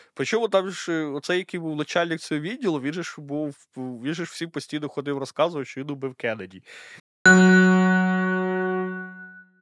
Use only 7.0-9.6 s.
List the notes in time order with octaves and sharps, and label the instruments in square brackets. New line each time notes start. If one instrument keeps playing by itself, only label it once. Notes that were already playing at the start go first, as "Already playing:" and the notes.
[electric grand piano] F#3 [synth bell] F#6